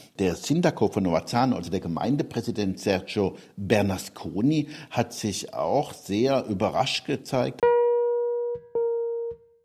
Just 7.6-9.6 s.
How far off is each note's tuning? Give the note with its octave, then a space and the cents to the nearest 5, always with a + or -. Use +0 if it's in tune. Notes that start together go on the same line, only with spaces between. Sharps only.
A#4 +45
A#4 +0